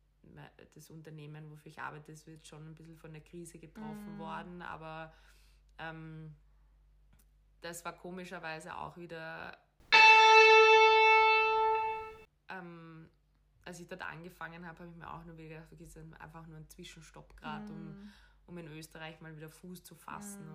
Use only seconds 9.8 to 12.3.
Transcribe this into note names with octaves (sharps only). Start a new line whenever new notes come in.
A4 A5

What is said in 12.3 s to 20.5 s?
ähm, als ich dort angefangen habe, habe ich mir auch nur wieder gedacht, okay, es ist einfach nur ein Zwischenstopp gerade, um, mhm. um in Österreich mal wieder Fuß zu fassen mhm.